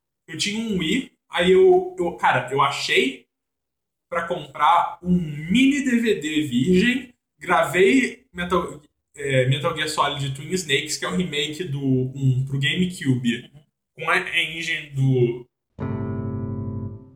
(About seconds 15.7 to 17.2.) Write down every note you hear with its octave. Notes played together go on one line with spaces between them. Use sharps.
G1 A2 C3